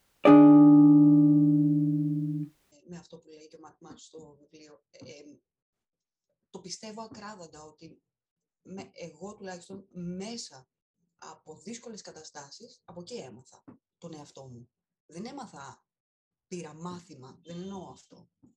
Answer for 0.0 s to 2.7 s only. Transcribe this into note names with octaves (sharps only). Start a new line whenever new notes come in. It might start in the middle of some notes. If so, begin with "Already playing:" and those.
D#3 D4 G#4 D5